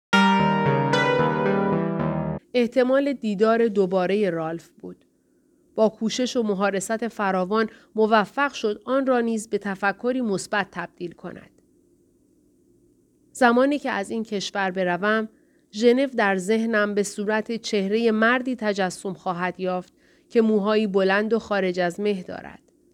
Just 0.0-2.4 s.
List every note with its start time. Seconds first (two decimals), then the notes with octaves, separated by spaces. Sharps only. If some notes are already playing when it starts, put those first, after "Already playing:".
0.13 G3 A#4
0.40 D#2
0.66 C#3
0.92 G3 B4
1.19 D#2
1.46 G3
1.72 E3
1.99 D#2